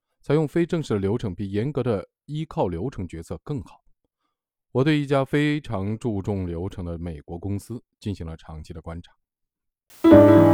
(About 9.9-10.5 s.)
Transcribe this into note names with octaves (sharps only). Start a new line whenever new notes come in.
E4
G#2 D4
E4
E3